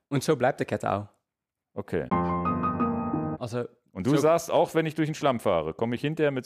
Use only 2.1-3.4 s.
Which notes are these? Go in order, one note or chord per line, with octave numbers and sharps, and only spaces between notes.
F2 C6
C6
G1 D#6
D#6
A#3 D#6
D#3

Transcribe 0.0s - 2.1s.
Und so bleibt die Kette auch. Okay.